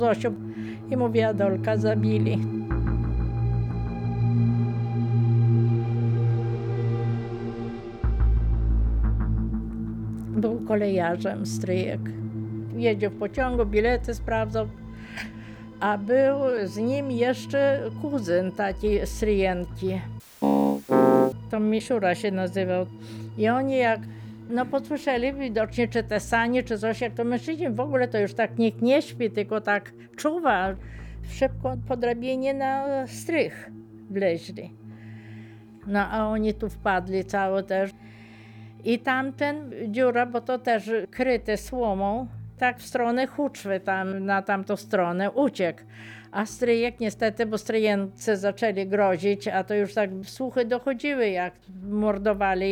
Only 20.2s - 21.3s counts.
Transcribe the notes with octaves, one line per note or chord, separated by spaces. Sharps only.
C#2
F#1 C3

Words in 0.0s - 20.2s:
Zosiu i mówi, Adolka zabili. Był kolejarzem stryjek. Jedzie w pociągu, bilety sprawdzał, a był z nim jeszcze kuzyn taki stryjenki.